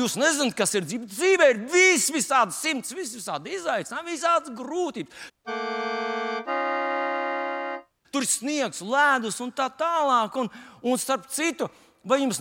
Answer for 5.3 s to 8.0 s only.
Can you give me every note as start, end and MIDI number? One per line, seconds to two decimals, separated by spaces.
5.47 6.38 57
5.47 6.38 58
5.47 6.38 78
5.47 6.38 86
5.47 6.38 91
6.47 7.75 61
6.47 7.75 63
6.47 7.75 65
6.47 7.75 82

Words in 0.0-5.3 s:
jūs nezināt, kas ir dzīve. Dzīvē ir vis, visādi simts, vis, visādi izaicinājumi, visādas grūtības.